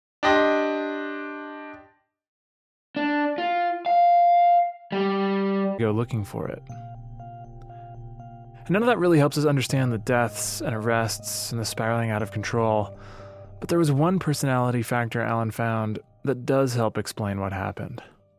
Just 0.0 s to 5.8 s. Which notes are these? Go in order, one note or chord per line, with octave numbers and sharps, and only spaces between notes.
D4 G4 D#5 C6
D4
F4
F5
G3